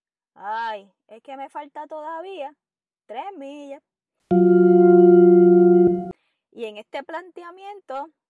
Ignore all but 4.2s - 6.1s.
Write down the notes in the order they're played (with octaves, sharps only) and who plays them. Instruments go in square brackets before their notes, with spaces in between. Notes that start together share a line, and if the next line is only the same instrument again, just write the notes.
[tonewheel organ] F#3 F4